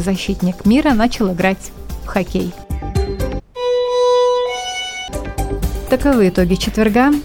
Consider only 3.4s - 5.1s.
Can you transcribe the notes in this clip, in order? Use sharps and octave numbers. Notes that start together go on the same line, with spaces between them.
B4
B4
F#5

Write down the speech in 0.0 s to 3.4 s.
защитник мира начал играть в хоккей.